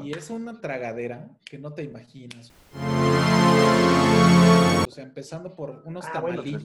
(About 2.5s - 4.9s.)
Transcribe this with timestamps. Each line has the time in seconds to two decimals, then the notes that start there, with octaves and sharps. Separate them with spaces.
2.71 F2 C#3 F3 A3 C6
3.62 C#6
4.53 F#2 D#3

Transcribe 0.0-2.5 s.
Y es una tragadera que no te imaginas.